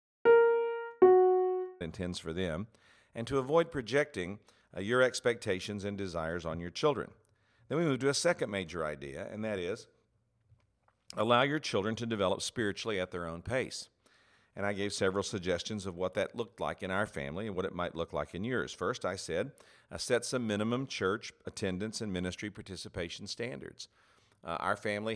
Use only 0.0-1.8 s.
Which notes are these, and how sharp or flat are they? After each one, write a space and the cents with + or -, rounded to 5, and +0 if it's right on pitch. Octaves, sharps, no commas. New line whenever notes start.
A#4 -5
F#4 -5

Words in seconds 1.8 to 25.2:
intends for them, and to avoid projecting uh, your expectations and desires on your children. Then we move to a second major idea, and that is allow your children to develop spiritually at their own pace. And I gave several suggestions of what that looked like in our family and what it might look like in yours. First, I said, uh, set some minimum church attendance and ministry participation standards. Uh, our family